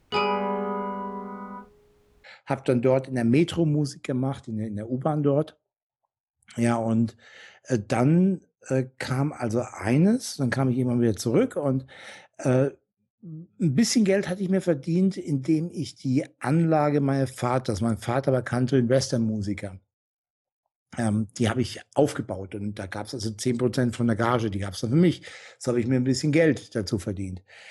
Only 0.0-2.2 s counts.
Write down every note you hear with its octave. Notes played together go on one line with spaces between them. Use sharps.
G3 G#3 B3 G#4 G#5 D7